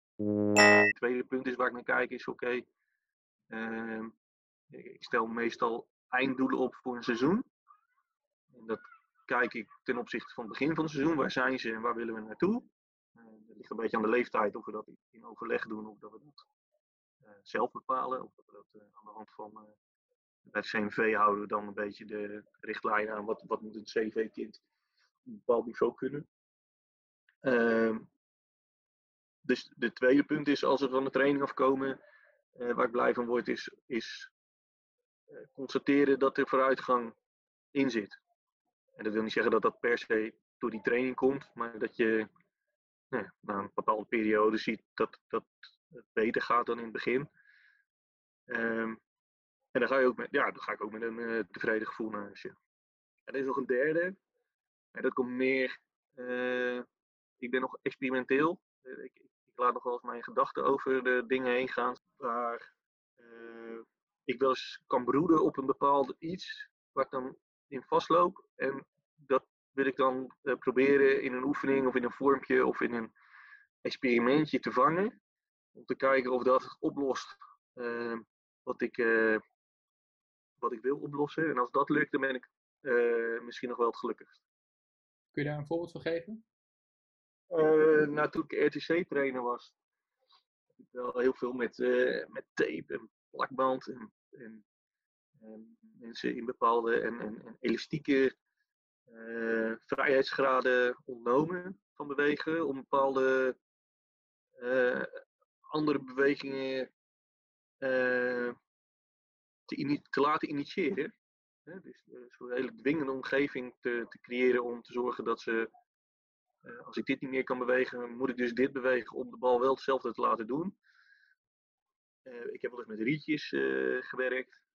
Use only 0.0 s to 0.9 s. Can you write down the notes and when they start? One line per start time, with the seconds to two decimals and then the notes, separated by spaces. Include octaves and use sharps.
0.20 G#2
0.57 G#3 A#6 B6 E7